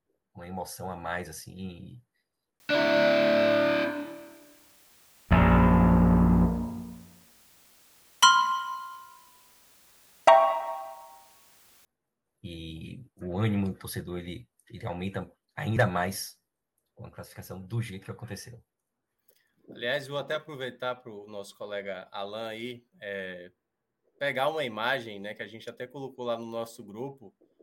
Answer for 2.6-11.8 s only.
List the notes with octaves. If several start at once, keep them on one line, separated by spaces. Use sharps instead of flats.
D4 E4
A#1 F#2
B5 C6 F6
E5 G5 A#5 C#6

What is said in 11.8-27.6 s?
e o ânimo do torcedor, ele, ele aumenta ainda mais com a classificação do jeito que aconteceu. Aliás, vou até aproveitar para o nosso colega Alan aí é, pegar uma imagem, né, que a gente até colocou lá no nosso grupo,